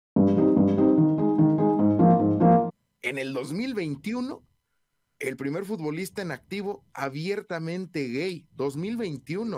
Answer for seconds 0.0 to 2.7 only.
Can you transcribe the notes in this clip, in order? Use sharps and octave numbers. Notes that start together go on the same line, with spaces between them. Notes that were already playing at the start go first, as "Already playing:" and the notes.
G2
G3 C4 D#4
G2
G3 C4 D#4
D#3
G#3 D#4
D#3
G#3 D#4
G#2
F3 A#3
G#2
F3 A#3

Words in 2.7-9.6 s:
en el 2021, el primer futbolista en activo abiertamente gay, 2021.